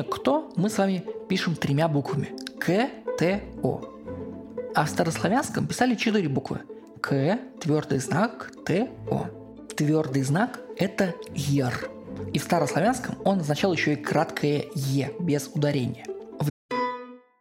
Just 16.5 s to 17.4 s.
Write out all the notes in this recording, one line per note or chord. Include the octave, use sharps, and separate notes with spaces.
B3 B4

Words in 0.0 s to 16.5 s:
«кто» мы с вами пишем тремя буквами– К, Т, О. А в старославянском писали четыре буквы– К, твердый знак, Т, О. Твердый знак– это «ер». И в старославянском он означал еще и краткое «е» без ударения. В